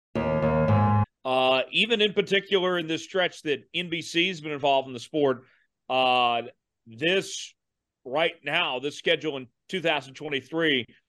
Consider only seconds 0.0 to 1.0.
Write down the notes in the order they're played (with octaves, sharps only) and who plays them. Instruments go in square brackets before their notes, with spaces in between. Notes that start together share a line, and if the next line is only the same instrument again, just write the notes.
[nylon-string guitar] D#2
D#2
G#2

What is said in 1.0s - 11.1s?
Uh, even in particular, in this stretch that NBC's been involved in the sport, this right now, this schedule in 2023